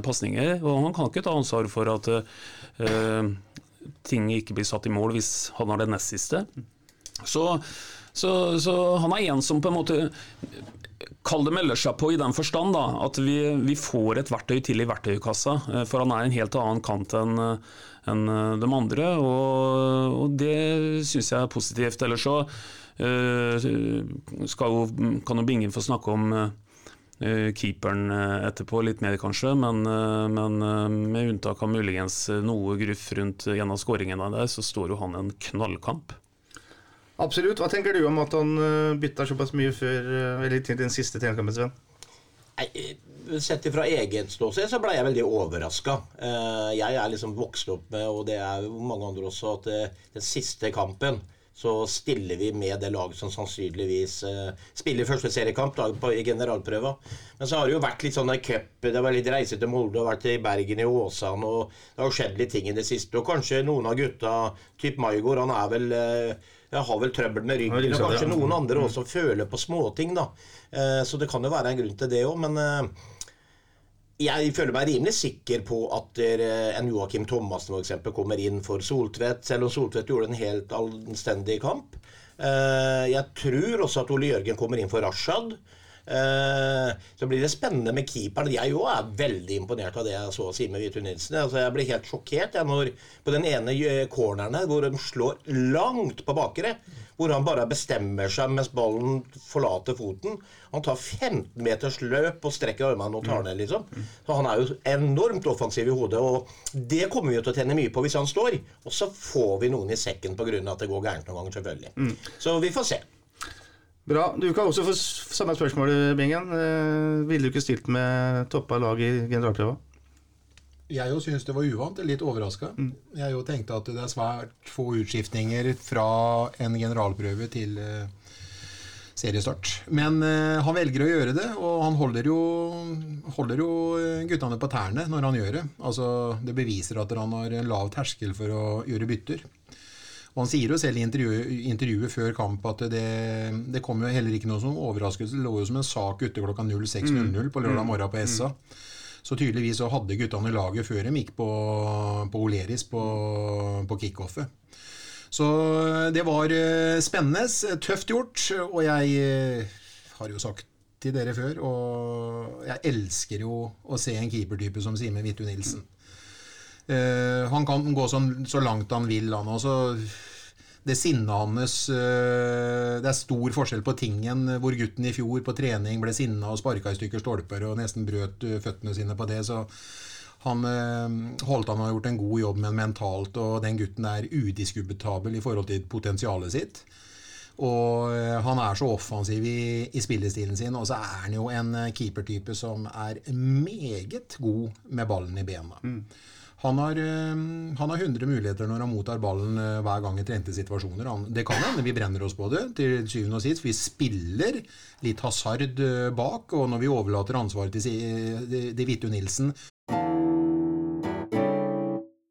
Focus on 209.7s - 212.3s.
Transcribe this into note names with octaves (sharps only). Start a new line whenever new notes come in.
E2 D3 E3 B3 F5 A5
E2 G2 E4 F#4
C#3 G3 C4 D4 E4 A4